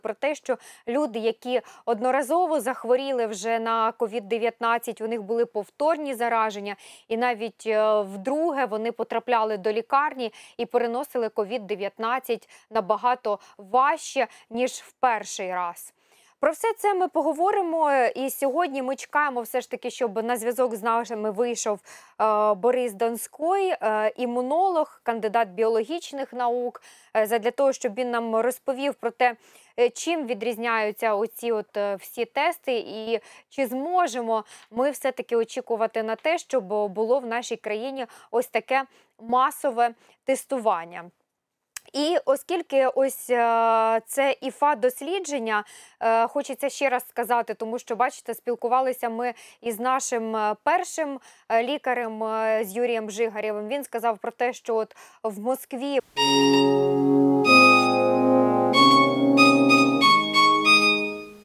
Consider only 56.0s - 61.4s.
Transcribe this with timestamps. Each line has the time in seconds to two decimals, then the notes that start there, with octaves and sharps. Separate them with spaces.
56.18 C#3 F#3 C#4 G#4 A#5
57.45 A#2 G#3 C4 D#6
58.73 C3 D#3 A#3 C#4 C#6
59.37 D#6
59.70 D#6
60.01 D#2 D#3 G#3 D#4 C#6
60.34 C#6
60.65 D#6